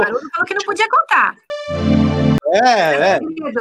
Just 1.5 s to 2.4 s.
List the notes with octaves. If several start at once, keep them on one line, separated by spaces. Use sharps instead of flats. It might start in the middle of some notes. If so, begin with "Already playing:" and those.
Already playing: D5
F2 D3 A3 C4